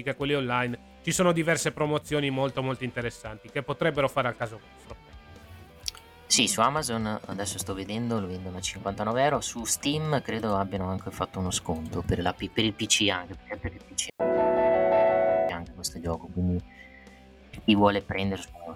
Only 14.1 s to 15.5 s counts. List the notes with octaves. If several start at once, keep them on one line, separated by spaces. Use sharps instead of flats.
A2 F#3 B3 B4 E5
E5 A5
E5 A5
C#5 F#5
E5 A5
C#5 F#5
B4 E5